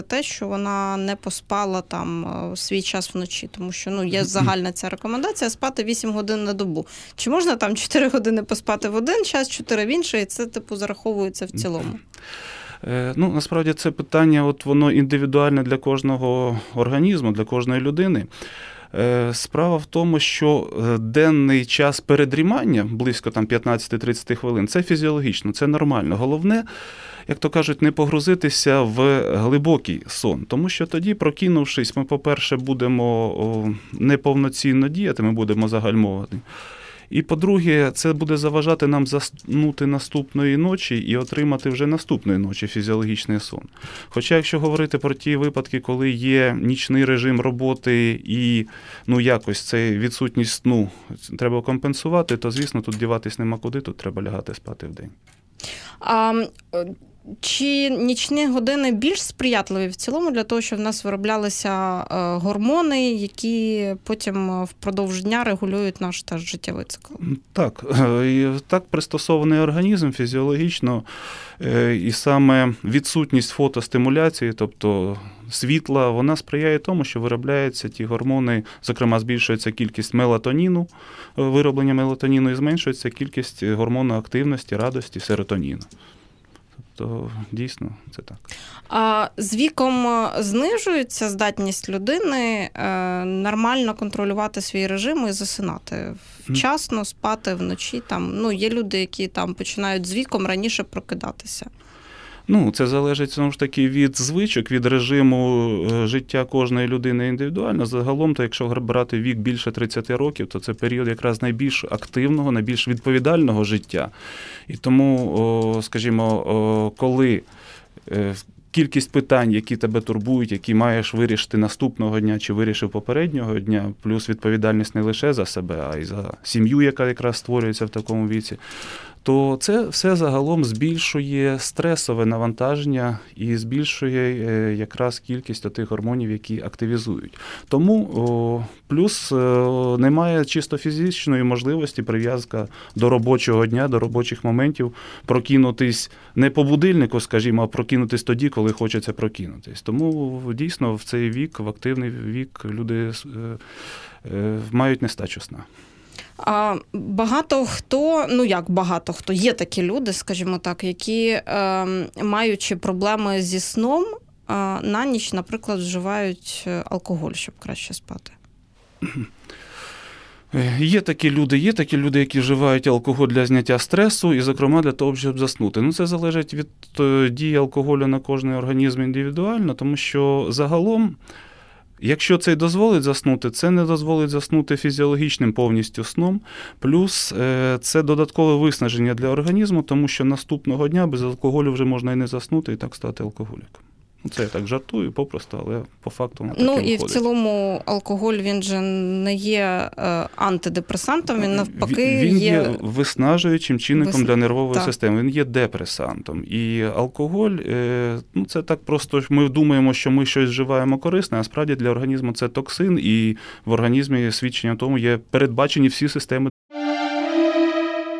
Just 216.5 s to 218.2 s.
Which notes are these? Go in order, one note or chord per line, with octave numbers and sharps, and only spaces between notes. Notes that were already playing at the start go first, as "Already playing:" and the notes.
D4 F5 G5
E4 D#5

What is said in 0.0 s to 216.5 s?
те, що вона не поспала там е, свій час вночі? Тому що ну, є загальна ця рекомендація спати 8 годин на добу. Чи можна там 4 години поспати в один час, 4 в інший, і це типу зараховується в цілому? Е, Ну, насправді це питання, от воно індивідуальне для кожного організму, для кожної людини. Е, Справа в тому, що е, денний час передрімання, близько там 15-30 хвилин, це фізіологічно, це нормально. Головне, як то кажуть, не погрузитися в глибокий сон. Тому що тоді, прокинувшись, ми, по-перше, будемо неповноцінно діяти, ми будемо загальмовані. І по-друге, це буде заважати нам заснути наступної ночі і отримати вже наступної ночі фізіологічний сон. Хоча, якщо говорити про ті випадки, коли є нічний режим роботи і ну якось цей відсутність сну треба компенсувати, то звісно тут діватись нема куди, тут треба лягати спати в день. А чи нічні години більш сприятливі в цілому для того, щоб в нас вироблялися е, гормони, які потім е, впродовж дня регулюють наш теж життєвий цикл? Так, е, так пристосований організм фізіологічно, і саме відсутність фотостимуляції, тобто світла, вона сприяє тому, що виробляються ті гормони, зокрема, збільшується кількість мелатоніну, вироблення мелатоніну, і зменшується кількість гормону активності, радості, серотоніну. Тобто, дійсно, це так. А з віком е, знижується здатність людини е, нормально контролювати свій режим і засинати вчасно, спати вночі. Там ну є люди, які там починають з віком раніше прокидатися. Ну, це залежить знову ж таки від звичок, від режиму е, життя кожної людини індивідуально. Загалом, то якщо брати вік більше 30 років, то це період якраз найбільш активного, найбільш відповідального життя. І тому, скажімо, коли е, кількість питань, які тебе турбують, які маєш вирішити наступного дня чи вирішив попереднього дня, плюс відповідальність не лише за себе, а й за сім'ю, яка якраз створюється в такому віці, то це все загалом збільшує стресове навантаження і збільшує е, якраз кількість тих гормонів, які активізують. Тому плюс немає чисто фізичної можливості прив'язка до робочого дня, до робочих моментів, прокинутись не по будильнику, скажімо, а прокинутись тоді, коли хочеться прокинутись. Тому дійсно в цей вік, в активний вік, люди е, е, мають нестачу сна. А багато хто, ну як багато хто, є такі люди, скажімо так, які, е, маючи проблеми зі сном, е, на ніч, наприклад, вживають е, алкоголь, щоб краще спати. Е, Є такі люди, є такі люди, які вживають алкоголь для зняття стресу, і, зокрема, для того, щоб заснути. Ну, це залежить від дії алкоголю на кожний організм індивідуально, тому що загалом. Якщо це й дозволить заснути, це не дозволить заснути фізіологічним повністю сном. Плюс е, це додаткове виснаження для організму, тому що наступного дня без алкоголю вже можна і не заснути, і так стати алкоголіком. Це я так жартую, попросту, але по факту таке Ну і в цілому алкоголь він же не є е, антидепресантом, він навпаки він є. є виснажуючим чинником Вис- для нервової так. системи. Він є депресантом. І алкоголь, е, ну це так просто. Ми думаємо, що ми щось вживаємо корисне, а справді для організму це токсин, і в організмі свідчення тому є передбачені всі системи